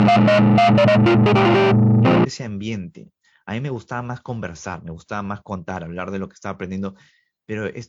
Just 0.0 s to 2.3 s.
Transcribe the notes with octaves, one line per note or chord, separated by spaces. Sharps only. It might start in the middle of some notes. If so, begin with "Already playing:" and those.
Already playing: A#2 G#3
F5
D#5
F5
D5
D#5
F4
G#4
G4
F4
G4
A#2 F3 G#3 C4